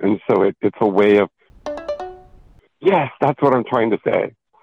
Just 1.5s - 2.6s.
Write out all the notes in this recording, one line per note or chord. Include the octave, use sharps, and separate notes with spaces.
D4
E4
D5
F#4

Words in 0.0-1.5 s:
And so it, it's a way of,